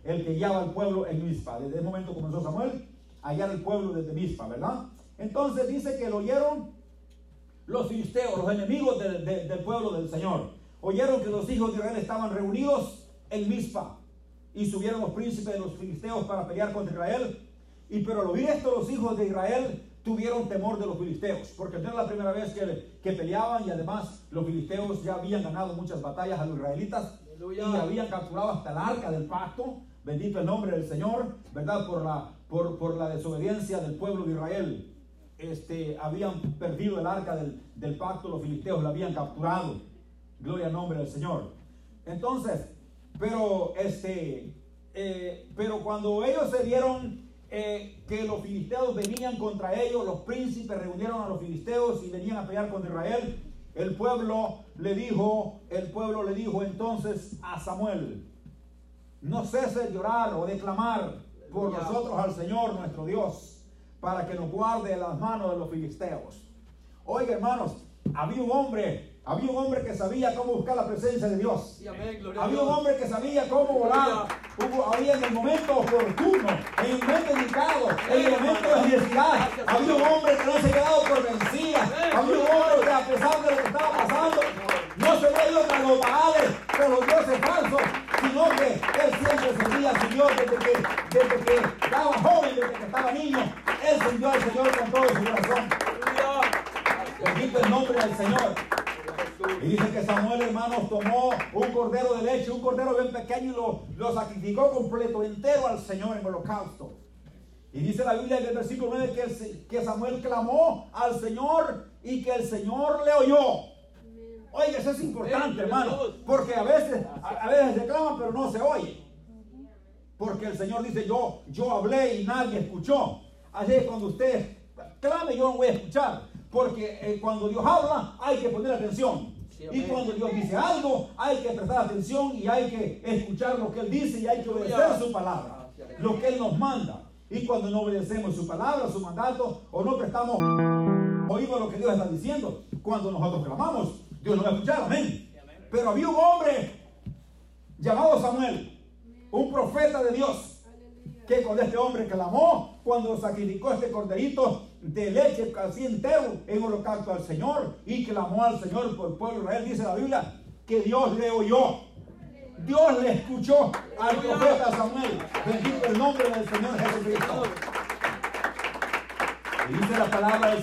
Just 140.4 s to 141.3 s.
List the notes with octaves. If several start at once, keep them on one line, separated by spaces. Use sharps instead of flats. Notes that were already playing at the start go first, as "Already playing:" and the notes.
Already playing: E3 A#3 D6
E3
G3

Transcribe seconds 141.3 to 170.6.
oído a lo que Dios está diciendo, cuando nosotros clamamos, Dios nos va a escuchar, amén. Pero había un hombre llamado Samuel, un profeta de Dios, que con este hombre clamó cuando sacrificó este corderito de leche casi entero en holocausto al Señor y clamó al Señor por el pueblo de Israel. Dice la Biblia que Dios le oyó. Dios le escuchó al profeta Samuel. Bendito el nombre del Señor Jesucristo. Y dice la palabra del